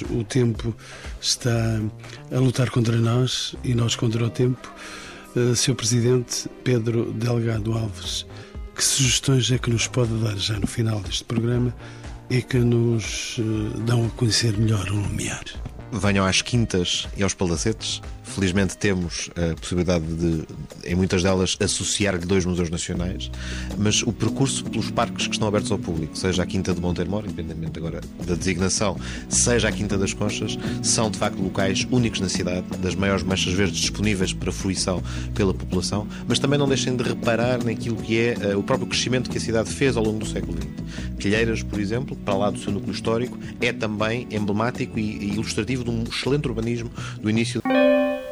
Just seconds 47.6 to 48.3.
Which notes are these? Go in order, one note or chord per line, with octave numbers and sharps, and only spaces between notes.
C4 C5 D5